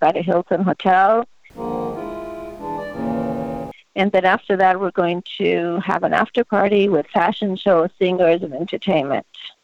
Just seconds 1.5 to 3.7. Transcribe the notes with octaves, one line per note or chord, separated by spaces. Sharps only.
G#2 D3 D#3 F3 G#3 A#3
G#3 E4 F4
E3 G#3 D4
D5
D#2 A#2 C#3 E3